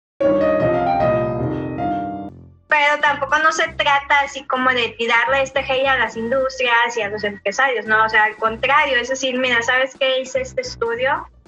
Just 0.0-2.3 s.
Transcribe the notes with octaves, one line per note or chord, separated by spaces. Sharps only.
G2 D#3 C#5
D#5
C2 C3 F3 D#5
F5
G5
C2 A#2 F3 D#5
F2 C3 D#3
G2 D#3 F5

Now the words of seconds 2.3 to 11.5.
Pero tampoco no se trata así como de tirarle este hate a las industrias y a los empresarios, ¿no? O sea, al contrario, es decir, mira, ¿sabes qué hice este estudio?